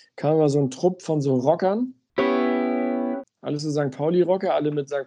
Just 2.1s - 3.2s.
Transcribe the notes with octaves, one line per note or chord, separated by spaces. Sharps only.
B3 C#4 E4 G4 C#5